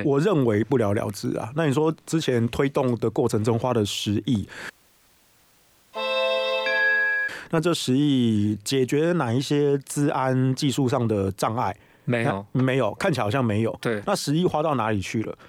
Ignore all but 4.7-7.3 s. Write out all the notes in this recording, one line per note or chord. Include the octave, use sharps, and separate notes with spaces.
A3 C5 E5
G#6 D7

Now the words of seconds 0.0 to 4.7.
我认为不了了之啊。那你说之前推动的过程中花了十亿，